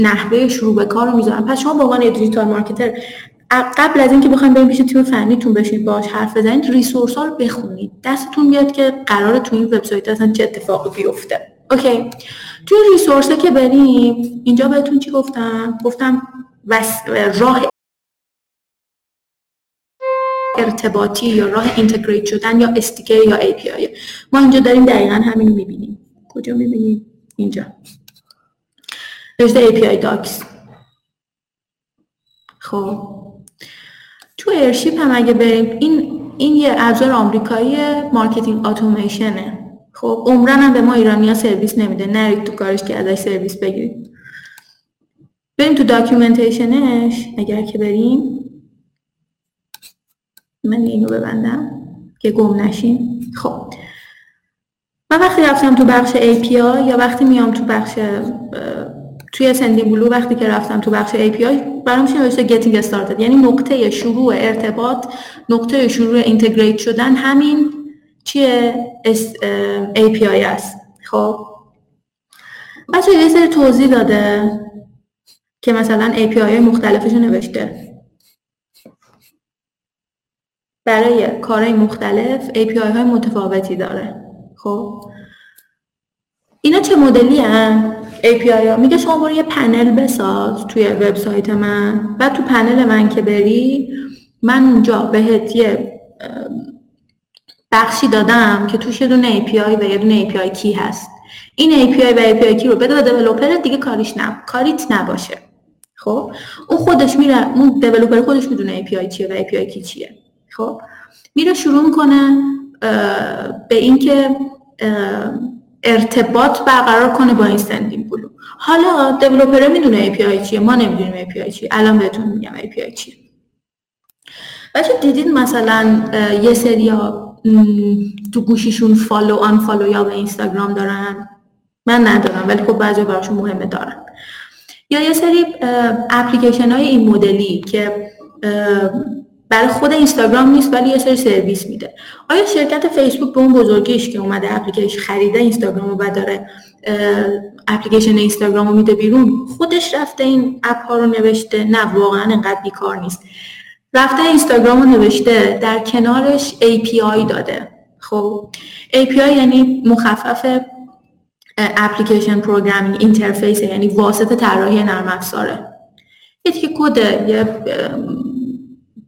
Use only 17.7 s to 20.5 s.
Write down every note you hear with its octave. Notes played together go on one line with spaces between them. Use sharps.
C5